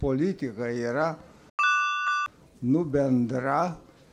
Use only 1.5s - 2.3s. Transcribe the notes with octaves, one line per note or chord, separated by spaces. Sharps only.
D6 F#6 E7
D6 F#6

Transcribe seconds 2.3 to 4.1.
nu bendra,